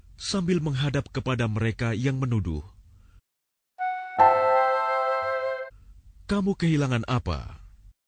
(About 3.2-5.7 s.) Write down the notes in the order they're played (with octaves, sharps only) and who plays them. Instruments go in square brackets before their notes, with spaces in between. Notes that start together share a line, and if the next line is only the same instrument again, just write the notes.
[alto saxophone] F#5
[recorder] C5 [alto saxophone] E5 [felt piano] G5 A5